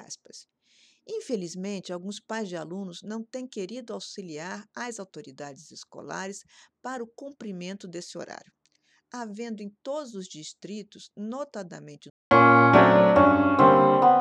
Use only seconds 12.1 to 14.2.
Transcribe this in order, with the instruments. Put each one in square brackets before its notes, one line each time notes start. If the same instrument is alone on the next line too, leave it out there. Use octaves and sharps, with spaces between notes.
[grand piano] A#2 [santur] C#4
[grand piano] F#3 A3 C4 [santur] D4
[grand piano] G2 [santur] C#4
[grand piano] D3 G3 A#3 [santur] C4
[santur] B3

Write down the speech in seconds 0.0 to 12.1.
aspas. Infelizmente, alguns pais de alunos não têm querido auxiliar as autoridades escolares para o cumprimento desse horário, havendo em todos os distritos, notadamente